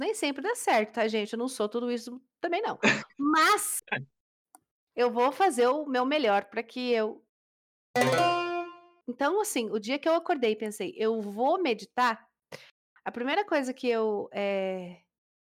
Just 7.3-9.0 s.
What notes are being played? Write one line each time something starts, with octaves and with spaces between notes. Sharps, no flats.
B3
C3
C4
E3
F4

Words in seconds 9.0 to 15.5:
Então, assim, o dia que eu acordei e pensei, eu vou meditar, a primeira coisa que eu é,